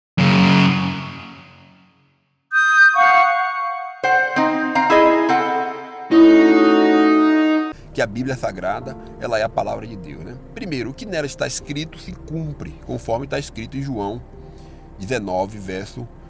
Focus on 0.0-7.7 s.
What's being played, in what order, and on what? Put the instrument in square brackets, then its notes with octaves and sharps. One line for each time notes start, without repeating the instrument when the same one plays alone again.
[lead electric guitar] F#2 C#3
[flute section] D#6 G6
F5 F#5 C#6
[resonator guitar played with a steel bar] C5 F#5
C4 D#4
C4 F5 A#5
E4 G#4 D#5
C4 A4 F#5
[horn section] A3 C#4 F#4 [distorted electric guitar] D#4 [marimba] E4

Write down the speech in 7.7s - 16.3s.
que a Bíblia Sagrada ela é a palavra de Deus? Né? Primeiro, o que nela está escrito se cumpre, conforme está escrito em João 19, verso